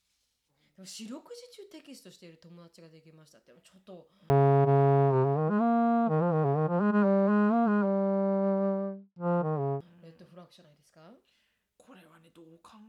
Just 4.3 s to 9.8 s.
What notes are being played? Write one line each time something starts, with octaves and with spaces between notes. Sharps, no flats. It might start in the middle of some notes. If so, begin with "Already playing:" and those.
Already playing: C#3
C#3
C3
C#3
D#3
G#3
A#3
D#3
F3
D#3
C#3
D#3
F3
G#3
G#3
G3
G#3
A#3
G#3
G3
F3
D#3
C#3